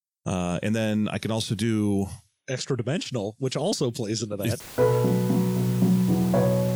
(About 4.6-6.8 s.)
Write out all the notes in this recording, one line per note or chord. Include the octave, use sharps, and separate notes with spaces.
B2 A4 B4
F#3
F#3
B2
F#3
E2
B2 B4 C#5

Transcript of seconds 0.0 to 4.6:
Uh, and then I can also do Extra dimensional, which also plays into that.